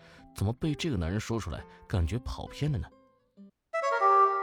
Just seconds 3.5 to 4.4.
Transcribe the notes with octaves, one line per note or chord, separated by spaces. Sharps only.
E5
C#5
A#4
G4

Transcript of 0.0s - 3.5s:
怎么被这个男人说出来，感觉跑偏了呢？